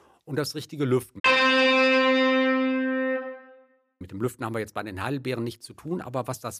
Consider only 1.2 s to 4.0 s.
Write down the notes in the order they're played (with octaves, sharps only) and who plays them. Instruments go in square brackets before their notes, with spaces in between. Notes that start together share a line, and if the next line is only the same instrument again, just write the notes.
[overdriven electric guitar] C4 C5